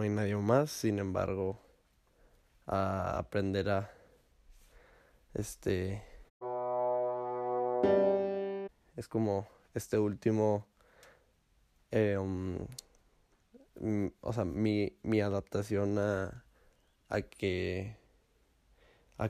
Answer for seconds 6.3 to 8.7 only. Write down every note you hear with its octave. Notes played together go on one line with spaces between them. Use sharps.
B2
G3